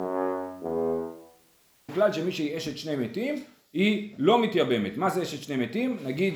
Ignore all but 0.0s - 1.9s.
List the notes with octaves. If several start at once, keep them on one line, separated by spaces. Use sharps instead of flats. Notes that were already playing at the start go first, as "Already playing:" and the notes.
Already playing: F#2
E2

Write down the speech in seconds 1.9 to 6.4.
כלל שמי שהיא אשת שני מתים, היא לא מתייבמת. מה זה אשת שני מתים? נגיד